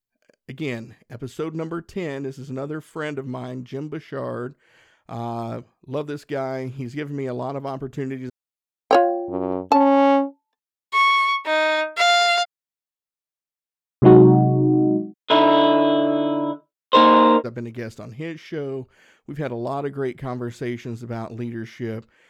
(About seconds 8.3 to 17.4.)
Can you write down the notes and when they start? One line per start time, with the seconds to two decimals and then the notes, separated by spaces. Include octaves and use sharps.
8.91 F4 C#5 G5
9.30 F#2
9.72 C#4 A5
10.94 C#6
11.46 D#4
11.97 F5
14.02 C3 F#3 G#3 D#4 F#4
15.30 D3 D#4 E4
16.93 A#3 D#4 A#4 C5